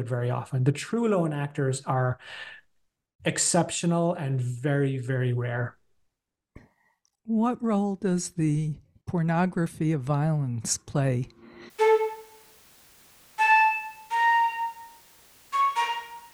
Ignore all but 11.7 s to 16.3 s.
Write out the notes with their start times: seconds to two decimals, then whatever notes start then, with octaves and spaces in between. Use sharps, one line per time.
11.79 A4
13.39 A5
14.11 A#5
15.53 C#6
15.76 A#5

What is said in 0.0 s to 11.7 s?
it very often. The true lone actors are exceptional and very, very rare. What role does the pornography of violence play